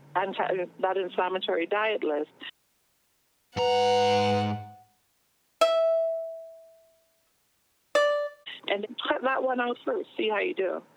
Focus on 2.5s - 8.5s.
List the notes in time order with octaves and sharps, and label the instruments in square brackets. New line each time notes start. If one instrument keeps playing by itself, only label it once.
[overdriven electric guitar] G#2 A#5 [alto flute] B4 [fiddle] F#5
[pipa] E5
D5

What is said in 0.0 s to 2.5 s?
anti that inflammatory diet list,